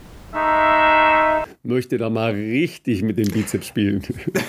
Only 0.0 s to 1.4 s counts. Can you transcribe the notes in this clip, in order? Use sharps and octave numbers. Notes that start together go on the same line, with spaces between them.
G#3 A3 D#4 E5